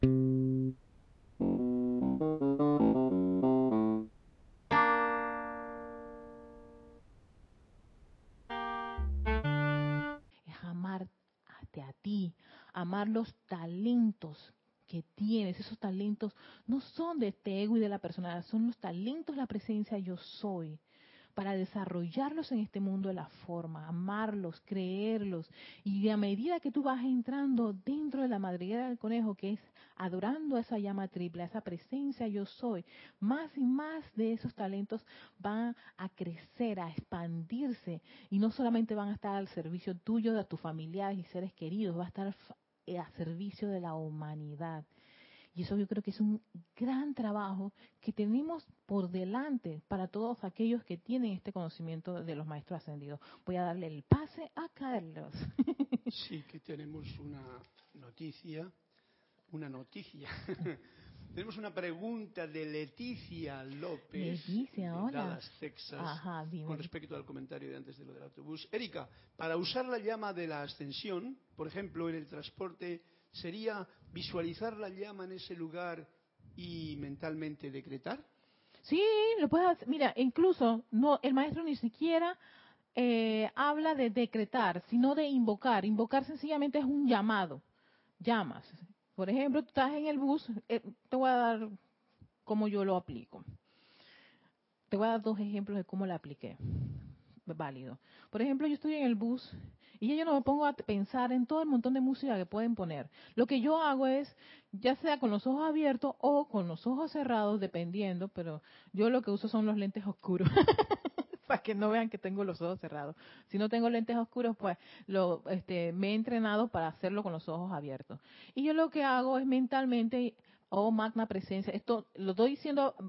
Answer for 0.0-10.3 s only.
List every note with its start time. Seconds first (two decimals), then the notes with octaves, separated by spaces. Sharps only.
0.03 C3
1.40 F#1
1.58 B2
2.01 C2
2.20 D#3
2.40 C#3
2.59 D3
2.79 A1
2.94 C3
3.10 F#2
3.42 C3
3.70 A2
4.71 A#3 D4
8.49 A#3 G4
8.97 C#2
9.26 C2 A3
9.44 D3 D4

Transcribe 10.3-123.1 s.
es amarte a ti, amar los talentos que tienes, esos talentos, no son de este ego y de la personalidad, son los talentos, la presencia yo soy, para desarrollarlos en este mundo de la forma, amarlos, creerlos, y a medida que tú vas entrando dentro de la madriguera del conejo, que es adorando a esa llama triple, a esa presencia yo soy, más y más de esos talentos van a crecer, a expandirse, y no solamente van a estar al servicio tuyo, de tus familiares y seres queridos, va a estar a servicio de la humanidad. Y eso yo creo que es un gran trabajo que tenemos por delante para todos aquellos que tienen este conocimiento de los maestros ascendidos. Voy a darle el pase a Carlos. Sí, que tenemos una noticia, una noticia. tenemos una pregunta de Leticia López Leticia, hola. Dallas, Texas, Ajá, con respecto al comentario de antes de lo del autobús. Erika, para usar la llama de la ascensión, por ejemplo, en el transporte, ¿sería visualizar la llama en ese lugar y mentalmente decretar? Sí, lo puedes hacer. Mira, incluso no, el maestro ni siquiera eh, habla de decretar, sino de invocar. Invocar sencillamente es un llamado. Llamas. Por ejemplo, tú estás en el bus, eh, te voy a dar cómo yo lo aplico. Te voy a dar dos ejemplos de cómo lo apliqué. válido. Por ejemplo, yo estoy en el bus y yo no me pongo a pensar en todo el montón de música que pueden poner. Lo que yo hago es, ya sea con los ojos abiertos o con los ojos cerrados, dependiendo, pero yo lo que uso son los lentes oscuros. para que no vean que tengo los ojos cerrados. Si no tengo lentes oscuros, pues lo, este, me he entrenado para hacerlo con los ojos abiertos. Y yo lo que hago es mentalmente Oh magna presencia, esto lo estoy diciendo